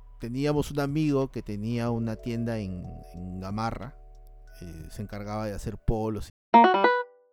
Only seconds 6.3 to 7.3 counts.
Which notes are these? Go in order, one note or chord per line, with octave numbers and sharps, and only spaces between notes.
A#3
F#4
G3
B4